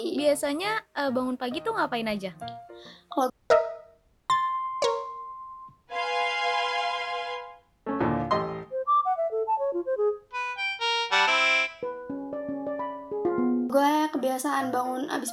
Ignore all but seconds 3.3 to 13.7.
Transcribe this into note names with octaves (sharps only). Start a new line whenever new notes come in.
A#4 D#5 E5
C6 A6
A#4 C#5
B4 F5 G#5 C6
A3 C#4
D#2 A#2 D3 E3 F3
A1 G4 D#5 C6
C5
D6
F#5
E5
A4
A5
C#5
F4
C5
G#4
B4
G5
A#4
G3 F#5 A5
C4 E4
B4
C#4
D5
C#4
D5
B5
G#4
F4
B3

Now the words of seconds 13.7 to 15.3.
gue kebiasaan bangun, abis